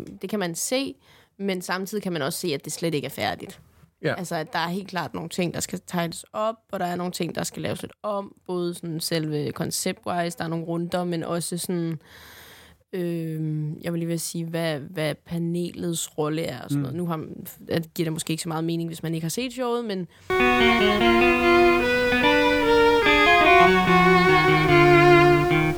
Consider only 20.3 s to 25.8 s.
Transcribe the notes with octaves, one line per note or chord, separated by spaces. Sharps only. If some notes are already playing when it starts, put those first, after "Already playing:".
Already playing: F#4
B3
A#3
G#3
A#3 F4
B3
F4
B4
B3
D4 B4
A#4
D4 G#4
F4
D#4
F4 F#4
F3
F#3
F3 F#4
D#3
D#3
D3 F4
D#3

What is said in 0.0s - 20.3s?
Det kan man se, men samtidig kan man også se, at det slet ikke er færdigt. Ja. Altså, at der er helt klart nogle ting, der skal tegnes op, og der er nogle ting, der skal laves lidt om, både sådan selve concept-wise, der er nogle runder, men også sådan, øh, jeg vil lige vil sige, hvad, hvad panelets rolle er og sådan noget. Nu har, det giver det måske ikke så meget mening, hvis man ikke har set showet, men,